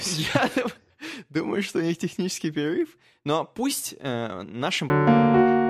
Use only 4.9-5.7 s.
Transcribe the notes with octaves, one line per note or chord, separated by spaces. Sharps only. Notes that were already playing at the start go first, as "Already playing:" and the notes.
Already playing: D3 F#3
A#3
F#4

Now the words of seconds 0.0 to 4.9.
всего. Я думаю, что у них технический перерыв. Но пусть э, нашим